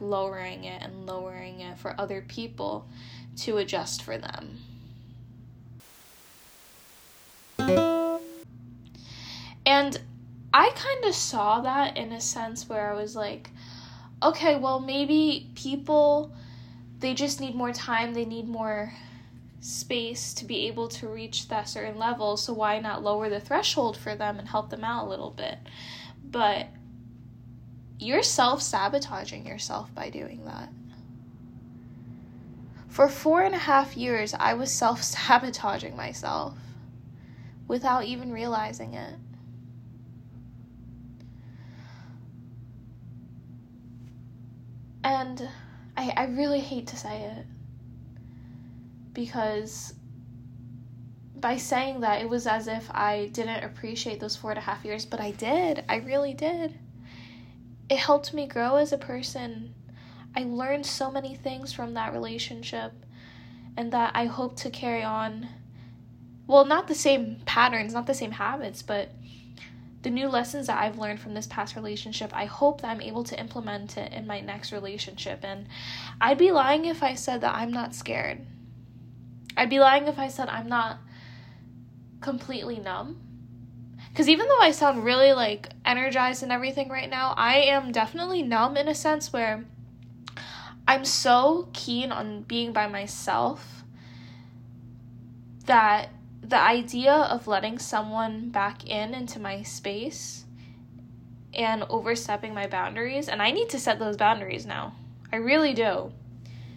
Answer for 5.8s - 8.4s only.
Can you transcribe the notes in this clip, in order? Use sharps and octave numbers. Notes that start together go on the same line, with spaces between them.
C4
F#3
E4